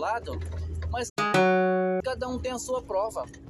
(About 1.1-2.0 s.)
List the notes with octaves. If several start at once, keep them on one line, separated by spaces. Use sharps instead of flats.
G#3
F#3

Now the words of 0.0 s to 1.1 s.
lado, mas